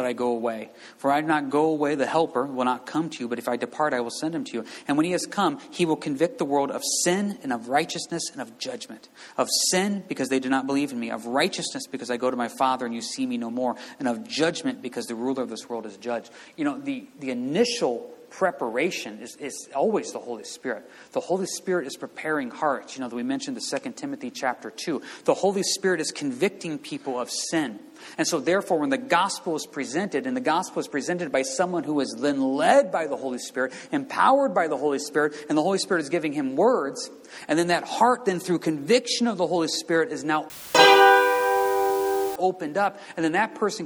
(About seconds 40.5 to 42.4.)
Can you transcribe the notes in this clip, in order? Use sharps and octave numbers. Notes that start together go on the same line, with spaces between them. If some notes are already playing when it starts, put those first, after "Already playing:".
D#4 G4 B4 G5